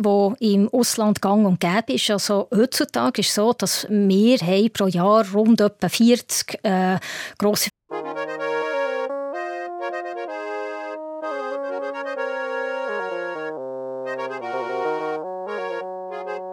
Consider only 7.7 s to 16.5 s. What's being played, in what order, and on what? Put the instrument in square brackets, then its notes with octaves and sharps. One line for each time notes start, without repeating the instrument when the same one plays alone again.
[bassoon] D#3 [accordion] F4 G#4
[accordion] C#4 F4
A#4 C#5
C5 D#5
A#4 C#5
[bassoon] D#4
C#4
C4
C#4
[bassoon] F4 [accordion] C5 D#5
[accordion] A#4 C#5
C5 D#5
C5 D#5
A#4 C#5
[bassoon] D#4 [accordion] G#4 C5
[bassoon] D#4 [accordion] G#4 C5
[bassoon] C#4
C4
C#4
[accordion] C5
F#4 A#4
G#4 C5
A#4 C#5
C5 D#5
[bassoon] C4 [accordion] A#4 C#5
[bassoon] G#3
F#3
F3
D#3
C3
[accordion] C5 D#5
A#4 C#5
G#4 C5
[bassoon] A#2 [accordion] F#4 A#4
[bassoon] C3
A#2
C3
D#3
D#3
F#3
[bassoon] G#3 [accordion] A#4 C#5
[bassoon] F#3
F3
F#3
[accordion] F4 G#4
G#4 C5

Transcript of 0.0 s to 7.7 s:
das im Ausland gang und gäbe ist. Also heutzutage ist es so, dass wir haben pro Jahr rund etwa 40 äh, grosse